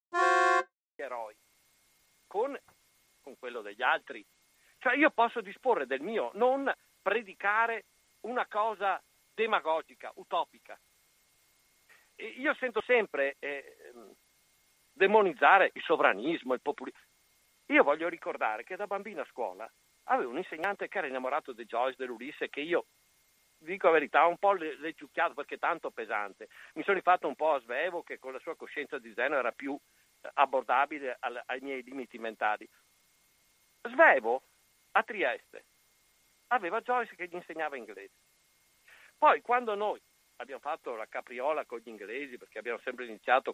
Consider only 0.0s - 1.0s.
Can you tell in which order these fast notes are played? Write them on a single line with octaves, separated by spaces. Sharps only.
F4 F#4 C5